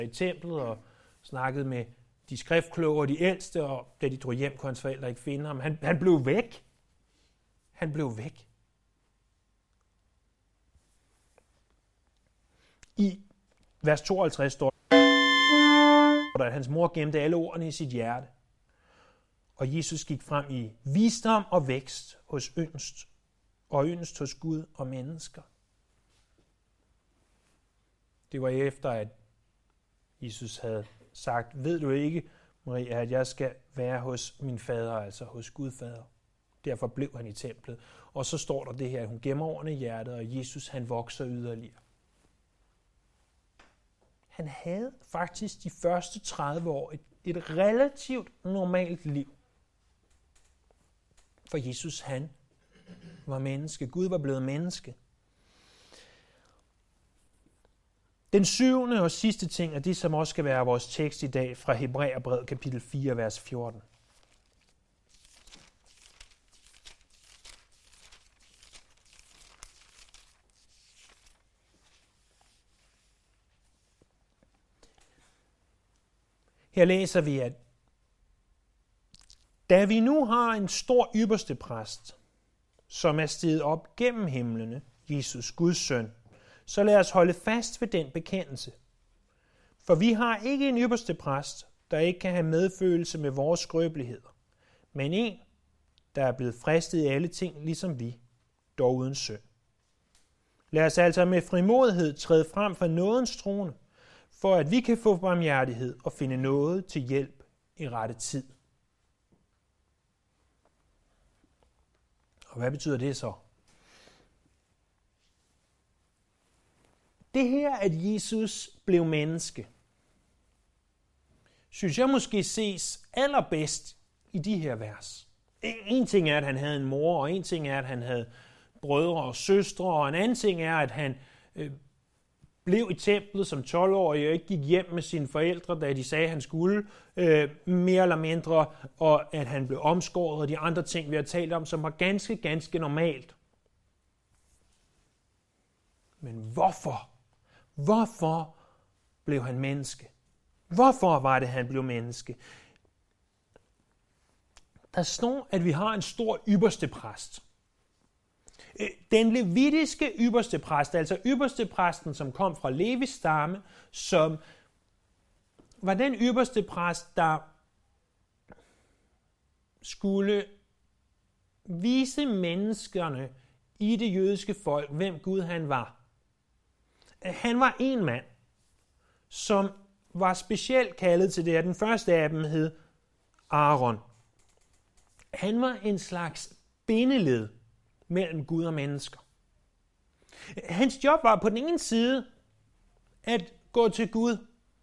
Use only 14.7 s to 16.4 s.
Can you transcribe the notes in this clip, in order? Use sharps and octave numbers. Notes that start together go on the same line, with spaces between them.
C#4 B4 E5 C6 A6
D4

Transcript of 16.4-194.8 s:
der, at hans mor gemte alle ordene i sit hjerte. Og Jesus gik frem i visdom og vækst hos yndst, og yndst hos Gud og mennesker. Det var efter, at Jesus havde sagt, ved du ikke, Maria, at jeg skal være hos min fader, altså hos Gud fader. Derfor blev han i templet. Og så står der det her, at hun gemmer ordene i hjertet, og Jesus han vokser yderligere. Han havde faktisk de første 30 år et, et relativt normalt liv. For Jesus han var menneske. Gud var blevet menneske. Den syvende og sidste ting er det, som også skal være vores tekst i dag fra Hebræerbrevet kapitel 4, vers 14. Her læser vi, at da vi nu har en stor ypperste præst, som er steget op gennem himlene, Jesus, Guds søn, så lad os holde fast ved den bekendelse. For vi har ikke en ypperste præst, der ikke kan have medfølelse med vores skrøbeligheder, men en, der er blevet fristet i alle ting, ligesom vi, dog uden synd. Lad os altså med frimodighed træde frem for nådens trone, for at vi kan få barmhjertighed og finde noget til hjælp i rette tid. Og hvad betyder det så? Det her, at Jesus blev menneske, synes jeg måske ses allerbedst i de her vers. En ting er, at han havde en mor, og en ting er, at han havde brødre og søstre, og en anden ting er, at han øh, blev i templet som 12-årig og ikke gik hjem med sine forældre, da de sagde, at han skulle, øh, mere eller mindre, og at han blev omskåret, og de andre ting, vi har talt om, som var ganske, ganske normalt. Men hvorfor Hvorfor blev han menneske? Hvorfor var det, han blev menneske? Der står, at vi har en stor ypperste præst. Øh, den levitiske ypperste præst, altså ypperste præsten, som kom fra Levis stamme, som var den ypperste præst, der skulle vise menneskerne i det jødiske folk, hvem Gud han var. Han var en mand, som var specielt kaldet til det. Den første af dem hed Aaron. Han var en slags bindeled mellem Gud og mennesker. Hans job var på den ene side at gå til Gud